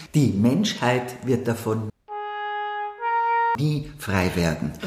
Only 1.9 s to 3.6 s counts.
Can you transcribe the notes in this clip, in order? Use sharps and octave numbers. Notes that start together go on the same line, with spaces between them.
G#4
A#4